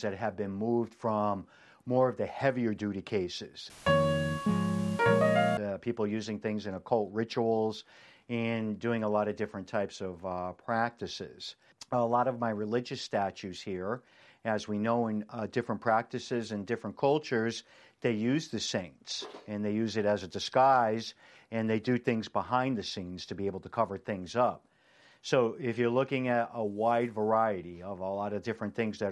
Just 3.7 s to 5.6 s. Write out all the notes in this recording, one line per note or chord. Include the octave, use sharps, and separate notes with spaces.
F2 D#3 A#3 C#5
G#2 F3 G#3
A#4
A#2 F3 G#3 C#5
D#5
F5